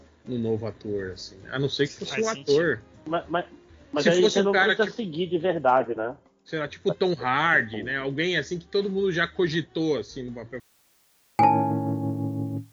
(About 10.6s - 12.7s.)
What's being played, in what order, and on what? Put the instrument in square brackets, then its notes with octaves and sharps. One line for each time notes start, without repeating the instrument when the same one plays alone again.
[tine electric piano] A2 D#3 C#4 [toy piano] G#5 A5